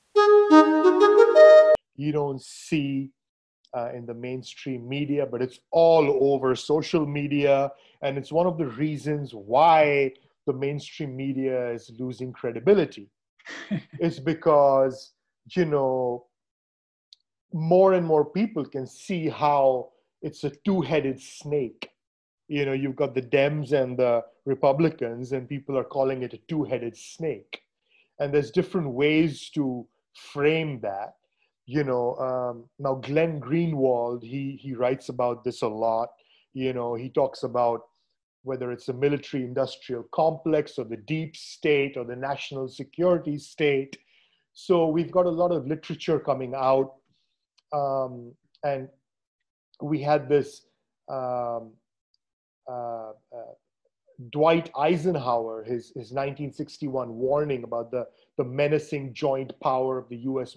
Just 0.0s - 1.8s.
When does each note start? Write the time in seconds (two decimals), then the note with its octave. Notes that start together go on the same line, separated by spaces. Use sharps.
0.16 G#4
0.50 D#4
0.83 F#4
1.00 G#4
1.17 A#4
1.35 D#5